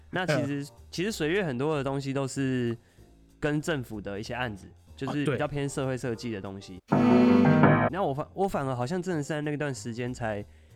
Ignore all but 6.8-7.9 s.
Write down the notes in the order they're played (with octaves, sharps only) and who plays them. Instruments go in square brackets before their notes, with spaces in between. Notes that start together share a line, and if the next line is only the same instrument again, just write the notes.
[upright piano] A1 [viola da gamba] A3 B3
[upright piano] F#3
G2
D#3
A1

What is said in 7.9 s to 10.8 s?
那我反我反而好像真的是在那段时间才